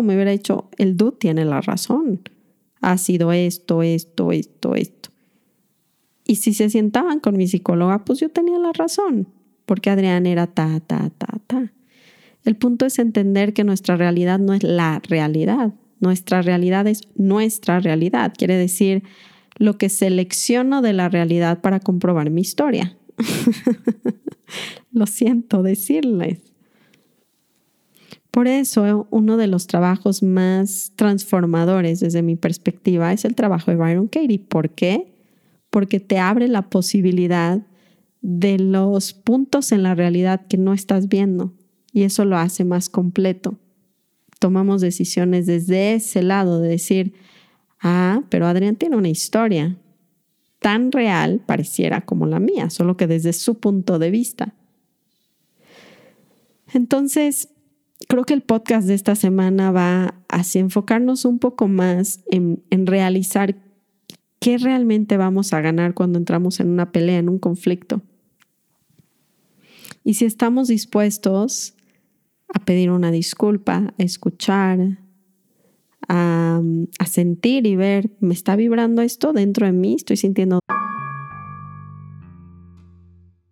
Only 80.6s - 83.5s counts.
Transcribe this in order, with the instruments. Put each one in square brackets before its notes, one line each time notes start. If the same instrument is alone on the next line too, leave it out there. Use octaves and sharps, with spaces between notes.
[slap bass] G3 A3 [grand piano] C#6 D6 G#6
[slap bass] C#3
G1
F2